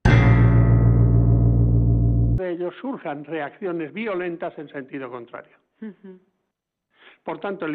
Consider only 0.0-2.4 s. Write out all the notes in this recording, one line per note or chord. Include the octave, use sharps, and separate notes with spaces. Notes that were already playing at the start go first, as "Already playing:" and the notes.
A#1 A2 C#3